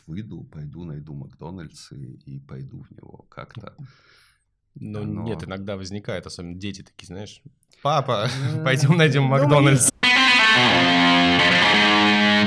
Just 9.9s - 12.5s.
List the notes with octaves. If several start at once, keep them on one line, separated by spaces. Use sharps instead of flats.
B3
C4
B3
A3
B2
F2
F2
F2
G#2
G#2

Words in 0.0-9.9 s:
выйду, пойду, найду Макдональдс и, и пойду в него как-то. Ну, Но- нет, иногда возникает, особенно дети такие, знаешь, папа, пойдем найдем Дома Макдональдс.